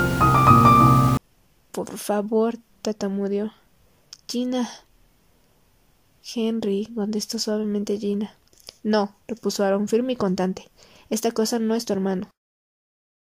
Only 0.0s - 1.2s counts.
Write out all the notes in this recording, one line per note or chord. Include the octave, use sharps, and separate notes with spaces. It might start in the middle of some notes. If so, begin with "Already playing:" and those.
Already playing: C2 A#2 F3 F6
C2 D#6
D6
D#6
A#2
D6
C2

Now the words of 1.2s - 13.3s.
Por favor, tatamudeó. Gina. Henry, contestó suavemente Gina. No, repuso Aaron firme y contante. Esta cosa no es tu hermano.